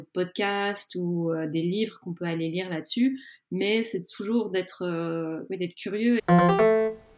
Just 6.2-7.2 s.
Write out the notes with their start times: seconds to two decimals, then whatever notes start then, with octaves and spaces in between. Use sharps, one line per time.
6.29 F3
6.39 F3
6.49 G4
6.59 A3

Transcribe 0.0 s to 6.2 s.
de podcasts ou euh, des livres qu'on peut aller lire là-dessus, mais c'est toujours d'être, euh, oui, d'être curieux